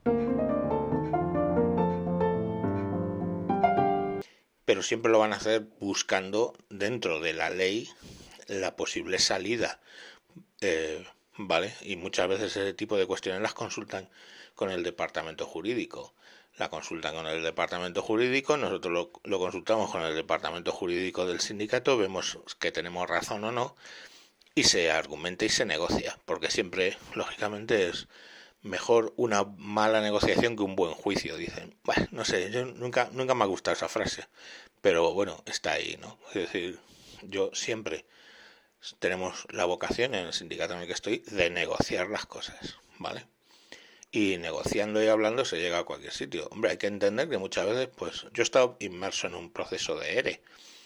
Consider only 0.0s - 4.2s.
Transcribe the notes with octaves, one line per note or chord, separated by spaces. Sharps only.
D2 A#3 A#4
C4 C5
D2 D#5
D4 D5
D2
A4 A5
D#3 A4 A5
F4 F5
F2
D4 D5
F2
A#3 A#4
F3 A4 A5
F3
A4 A5
A2
G2
F3
F3
G3 G5
F5
D3 G4 G5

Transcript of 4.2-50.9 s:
Pero siempre lo van a hacer buscando dentro de la ley la posible salida, eh, ¿vale? Y muchas veces ese tipo de cuestiones las consultan con el departamento jurídico la consultan con el departamento jurídico, nosotros lo, lo, consultamos con el departamento jurídico del sindicato, vemos que tenemos razón o no, y se argumenta y se negocia, porque siempre, lógicamente, es mejor una mala negociación que un buen juicio, dicen. Bueno, no sé, yo nunca, nunca me ha gustado esa frase, pero bueno, está ahí, ¿no? Es decir, yo siempre tenemos la vocación en el sindicato en el que estoy de negociar las cosas, ¿vale? Y negociando y hablando se llega a cualquier sitio. Hombre, hay que entender que muchas veces, pues yo he estado inmerso en un proceso de ERE